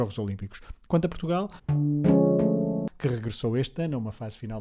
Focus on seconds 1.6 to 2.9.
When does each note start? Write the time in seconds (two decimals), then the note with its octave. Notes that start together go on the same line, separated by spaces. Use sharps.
1.69 D3
2.04 F3 G#3 C#4
2.39 A3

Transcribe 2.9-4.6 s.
que regressou este ano a uma fase final